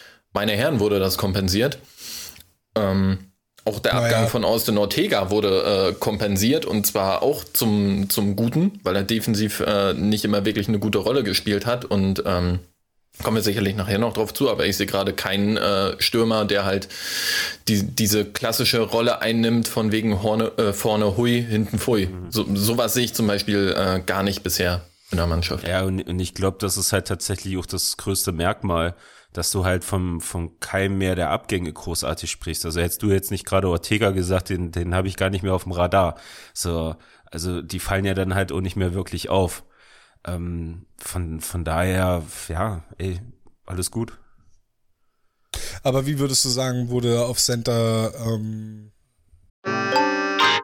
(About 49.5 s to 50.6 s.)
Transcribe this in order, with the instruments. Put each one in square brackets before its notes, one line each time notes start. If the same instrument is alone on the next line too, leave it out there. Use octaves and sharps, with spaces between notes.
[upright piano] A2 C3 [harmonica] G3
[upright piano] C#4 D4 [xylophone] C5 A5
[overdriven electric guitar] G#4 A#4 [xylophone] C6 D#6 G6